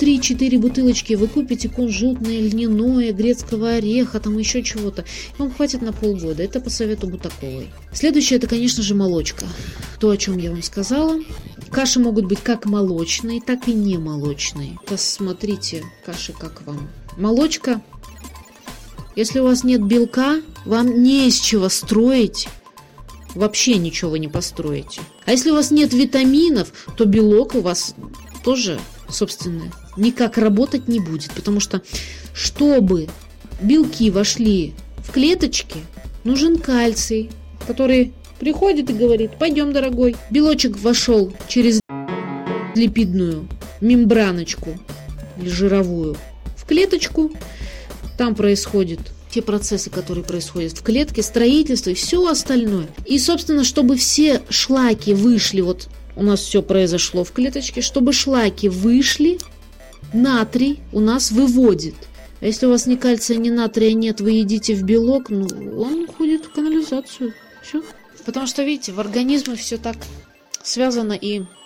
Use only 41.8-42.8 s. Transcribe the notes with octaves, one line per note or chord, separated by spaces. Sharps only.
C#3
F#3 A3
C#3
F#3 A3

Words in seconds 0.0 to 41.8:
3-4 бутылочки вы купите кунжутное, льняное, грецкого ореха, там еще чего-то. Вам хватит на полгода. Это по совету Бутаковой. Следующее это, конечно же, молочка. То, о чем я вам сказала. Каши могут быть как молочные, так и не молочные. Посмотрите, каши как вам. Молочка. Если у вас нет белка, вам не из чего строить вообще ничего не построите. А если у вас нет витаминов, то белок у вас тоже, собственно, никак работать не будет. Потому что, чтобы белки вошли в клеточки, нужен кальций, который приходит и говорит, пойдем, дорогой. Белочек вошел через